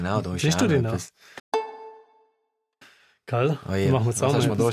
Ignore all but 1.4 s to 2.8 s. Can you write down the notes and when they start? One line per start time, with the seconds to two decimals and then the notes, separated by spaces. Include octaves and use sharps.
1.54 A4